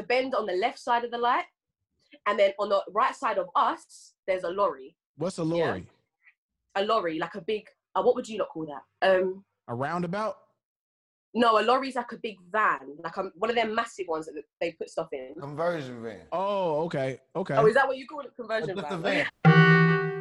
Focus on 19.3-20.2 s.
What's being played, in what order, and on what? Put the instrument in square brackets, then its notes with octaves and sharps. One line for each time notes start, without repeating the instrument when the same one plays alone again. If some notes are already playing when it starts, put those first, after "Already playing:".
[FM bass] D#3 [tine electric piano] E3 [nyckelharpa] F#4 G4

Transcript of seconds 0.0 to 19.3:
bend on the left side of the light, and then on the right side of us, there's a lorry. What's a lorry? A lorry, like a big. Uh, what would you not call that? Um, A roundabout? No, a lorry's like a big van, like um, one of them massive ones that they put stuff in. Conversion van. Oh, okay, okay. Oh, is that what you call it? Conversion Just van. van.